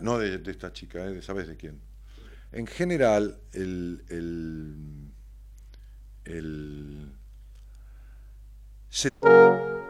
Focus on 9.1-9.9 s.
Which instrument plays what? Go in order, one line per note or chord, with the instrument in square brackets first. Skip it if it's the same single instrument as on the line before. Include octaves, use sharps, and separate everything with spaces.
[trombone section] C#3 F#3 A#3 G#4 A#4